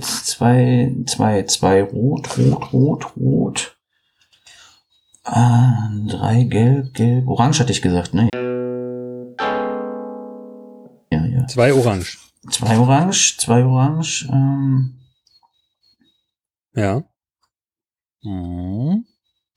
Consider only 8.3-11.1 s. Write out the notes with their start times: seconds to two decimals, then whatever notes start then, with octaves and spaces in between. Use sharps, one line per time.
8.33 B2
9.39 G#3 B3 C#4 A4 G5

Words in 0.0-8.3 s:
Zwei, zwei, zwei, rot, rot, rot, rot. Ah, drei, gelb, gelb, orange hatte ich gesagt, ne?